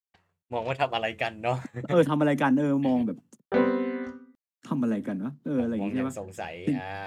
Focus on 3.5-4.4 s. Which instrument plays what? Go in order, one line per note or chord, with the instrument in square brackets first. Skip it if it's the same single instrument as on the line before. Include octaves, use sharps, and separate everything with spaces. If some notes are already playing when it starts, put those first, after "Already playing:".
[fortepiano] G3 B3 C4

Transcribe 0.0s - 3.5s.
มองว่าทำอะไรกันเนาะเออทำอะไรกันเออมองแบบ